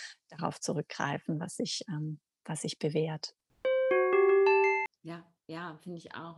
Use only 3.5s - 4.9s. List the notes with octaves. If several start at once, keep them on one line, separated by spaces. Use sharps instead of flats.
C5
F#4
G4
G4
A5
C7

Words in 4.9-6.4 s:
Ja, ja, finde ich auch.